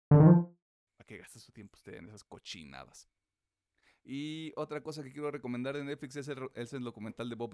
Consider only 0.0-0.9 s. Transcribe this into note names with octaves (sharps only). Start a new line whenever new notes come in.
D3
D#3
F3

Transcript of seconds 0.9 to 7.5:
¿Para qué gasta su tiempo usted en esas cochinadas? Y otra cosa que quiero recomendar de Netflix es el, es el documental de Bob